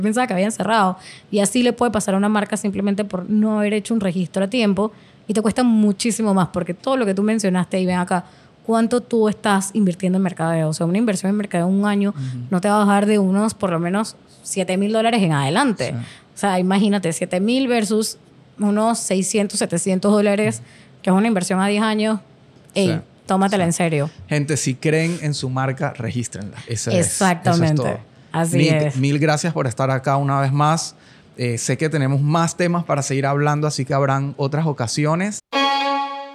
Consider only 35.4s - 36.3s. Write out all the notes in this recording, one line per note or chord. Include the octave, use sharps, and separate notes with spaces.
C#4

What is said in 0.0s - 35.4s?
pensaba que habían cerrado. Y así le puede pasar a una marca simplemente por no haber hecho un registro a tiempo y te cuesta muchísimo más porque todo lo que tú mencionaste y ven acá, cuánto tú estás invirtiendo en mercadeo. O sea, una inversión en mercadeo en un año no te va a bajar de unos por lo menos 7 mil dólares en adelante. O sea, imagínate, 7 mil versus unos 600, 700 dólares, que es una inversión a 10 años. Ey, tómatela en serio. Gente, si creen en su marca, regístrenla. Exactamente. Así es. Mil gracias por estar acá una vez más. Eh, sé que tenemos más temas para seguir hablando, así que habrán otras ocasiones.